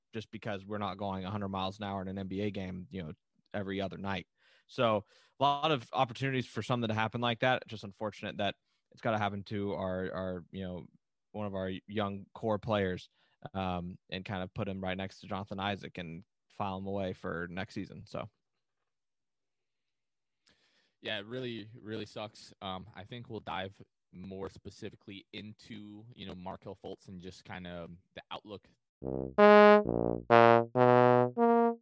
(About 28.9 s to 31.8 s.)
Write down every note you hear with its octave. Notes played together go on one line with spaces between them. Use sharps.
C2
G#3
A#1
A#2
B2
A#3